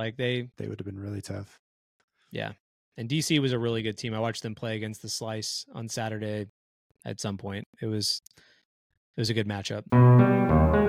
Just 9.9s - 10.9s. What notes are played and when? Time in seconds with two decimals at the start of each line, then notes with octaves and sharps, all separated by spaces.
9.92 B2
10.19 G3
10.49 D#2
10.73 G#3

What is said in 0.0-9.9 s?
Like they, They would have been really tough. yeah. And DC was a really good team. I watched them play against the Slice on Saturday. At some point, it was it was a good matchup.